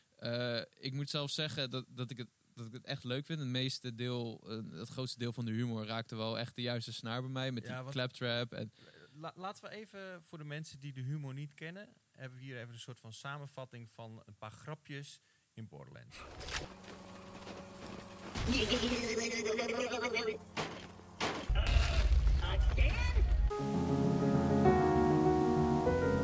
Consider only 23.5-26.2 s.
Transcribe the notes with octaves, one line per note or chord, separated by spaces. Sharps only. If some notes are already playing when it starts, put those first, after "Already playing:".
Already playing: G#4
C#3 G#3
F2
C#3 G#3
F2
C#3 G#3
F2
C#3 G#3
D#2 F#4
D#3 A#3
D#2
D#3 A#3
D#2 F#4
D#3 A#3
D#2
D#3 A#3
F1 B4
C#3 G#3 A#4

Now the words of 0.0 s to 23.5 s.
Eh, ik moet zelf zeggen dat, dat, ik het, dat ik het echt leuk vind. Het meeste deel, eh, het grootste deel van de humor raakte wel echt de juiste snaar bij mij. Met Ja, die claptrap en La- laten we even, voor de mensen die de humor niet kennen, hebben we hier even een soort van samenvatting van een paar grapjes in Borderlands. Again?